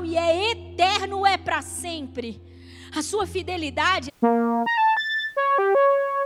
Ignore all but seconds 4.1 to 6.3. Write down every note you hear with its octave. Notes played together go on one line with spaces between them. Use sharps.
A#3
A#5
A5
A6
C#5
G4
C#5